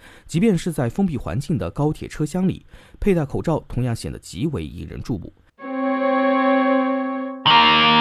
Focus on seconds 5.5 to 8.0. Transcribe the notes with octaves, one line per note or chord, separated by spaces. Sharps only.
C4 C#5
D#3 A#3 A#5